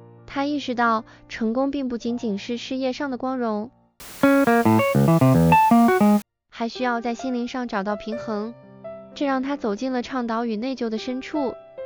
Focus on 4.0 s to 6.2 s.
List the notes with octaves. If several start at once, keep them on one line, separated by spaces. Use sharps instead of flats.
C#4
A#3
A2
C#5
C#2
E3
C3
E2
A5
A#3
F#4
G#3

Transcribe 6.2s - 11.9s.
还需要在心灵上找到平衡。这让他走进了倡导与内疚的深处，